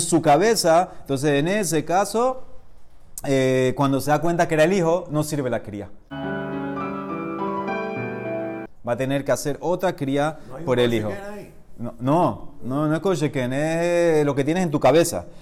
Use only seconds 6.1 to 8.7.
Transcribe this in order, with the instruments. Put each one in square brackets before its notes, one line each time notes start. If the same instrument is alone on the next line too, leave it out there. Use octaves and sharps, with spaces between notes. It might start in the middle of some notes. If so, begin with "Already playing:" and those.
Already playing: [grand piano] D2 C#4 F#6
G3
C#4
D6
G3 E6
E3 D6
G3 B5
C#6
B5
A3 G5
B2
E4